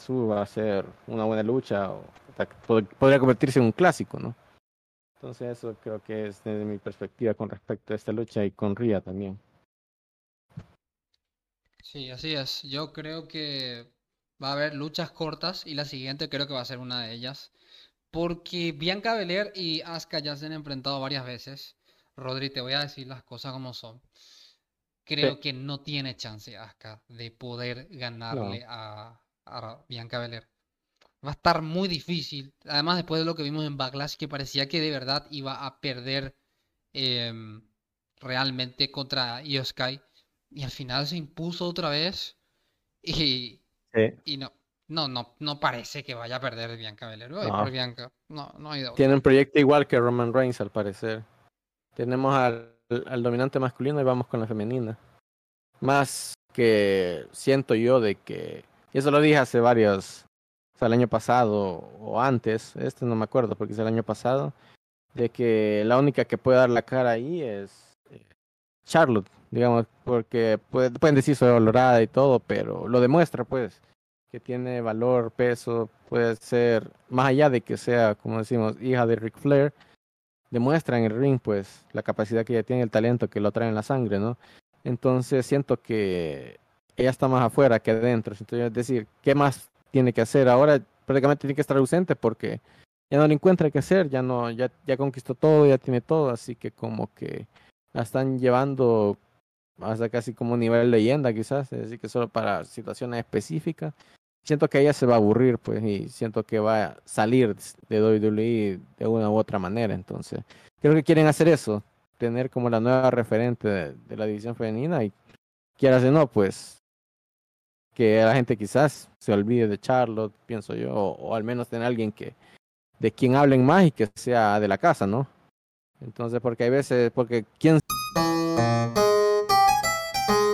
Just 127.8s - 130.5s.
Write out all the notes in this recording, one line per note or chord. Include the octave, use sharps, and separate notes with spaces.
D#6
E3
A#2
G#3
G4
G#5
E5
G5
G#3